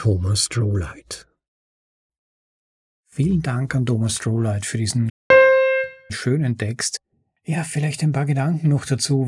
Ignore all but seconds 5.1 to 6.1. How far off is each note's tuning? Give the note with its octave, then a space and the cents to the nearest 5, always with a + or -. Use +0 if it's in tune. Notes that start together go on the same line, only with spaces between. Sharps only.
C5 +10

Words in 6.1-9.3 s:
schönen Text. Ja, vielleicht ein paar Gedanken noch dazu.